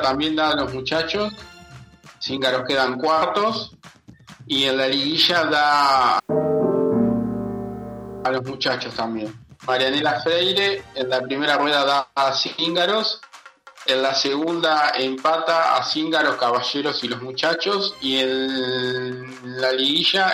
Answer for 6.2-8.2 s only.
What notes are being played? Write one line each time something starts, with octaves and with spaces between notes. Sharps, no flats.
F2 D#3 A3 D#4
C3 F3 A3 D4 G4
C2 A#2 G3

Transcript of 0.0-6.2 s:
también da a los muchachos, Cíngaros quedan cuartos y en la liguilla da